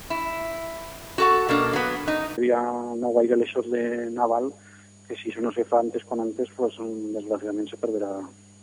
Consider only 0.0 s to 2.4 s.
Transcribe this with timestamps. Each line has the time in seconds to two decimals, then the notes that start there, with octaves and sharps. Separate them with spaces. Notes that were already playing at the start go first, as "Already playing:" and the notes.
0.10 E4
1.18 F#4 A4 F#5
1.49 B2 A#3 D4
1.73 F#3 B3
2.08 D#4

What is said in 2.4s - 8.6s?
había no guaire lexos de naval que si eso no se fa antes con antes pues mm, desgraciadamente se perderá